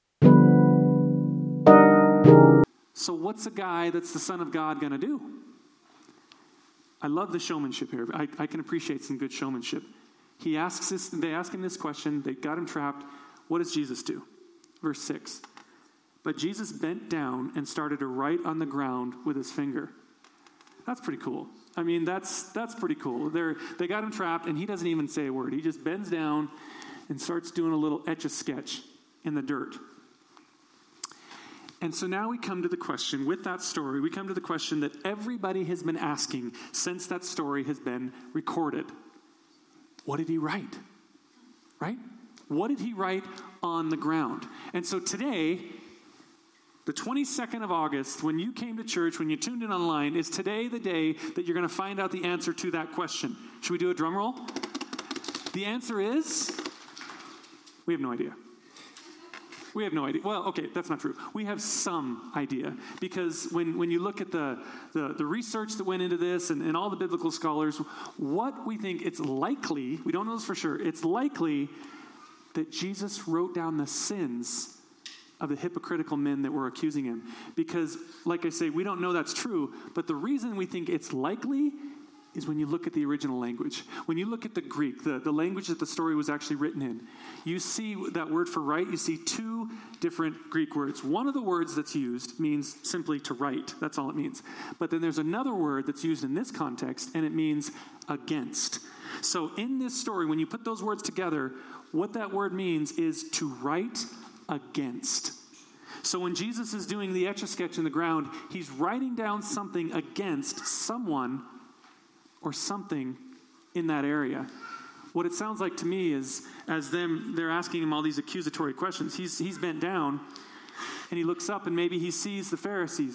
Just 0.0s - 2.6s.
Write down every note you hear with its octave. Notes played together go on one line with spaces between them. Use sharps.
D3 F3 G3 B3 B4
G3 D4 D#4 A#4 D#5 F#5
C#3 E3 D#4 G4 G#4 A#4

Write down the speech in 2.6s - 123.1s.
So, what's a guy that's the Son of God going to do? I love the showmanship here. I, I can appreciate some good showmanship. He asks this, they ask him this question, they got him trapped. What does Jesus do? Verse 6. But Jesus bent down and started to write on the ground with his finger. That's pretty cool. I mean, that's that's pretty cool. They're they got him trapped, and he doesn't even say a word. He just bends down and starts doing a little etch a sketch in the dirt. And so now we come to the question with that story, we come to the question that everybody has been asking since that story has been recorded. What did he write? Right? What did he write on the ground? And so today, the 22nd of August, when you came to church, when you tuned in online, is today the day that you're going to find out the answer to that question. Should we do a drum roll? The answer is we have no idea. We have no idea. Well, okay, that's not true. We have some idea because when, when you look at the, the, the research that went into this and, and all the biblical scholars, what we think it's likely, we don't know this for sure, it's likely that Jesus wrote down the sins of the hypocritical men that were accusing him. Because, like I say, we don't know that's true, but the reason we think it's likely is when you look at the original language. When you look at the Greek, the, the language that the story was actually written in, you see that word for write, you see two different Greek words. One of the words that's used means simply to write, that's all it means. But then there's another word that's used in this context, and it means against. So in this story, when you put those words together, what that word means is to write against. So when Jesus is doing the etch a sketch in the ground, he's writing down something against someone or something in that area. What it sounds like to me is as them they're asking him all these accusatory questions. He's he's bent down and he looks up and maybe he sees the Pharisees.